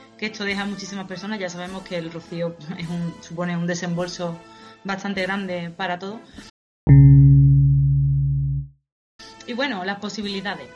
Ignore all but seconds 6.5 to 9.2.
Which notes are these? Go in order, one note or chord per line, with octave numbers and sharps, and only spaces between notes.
B1 C#3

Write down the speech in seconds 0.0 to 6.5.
que esto deja a muchísimas personas ya sabemos que el rocío es un, supone un desembolso bastante grande para todo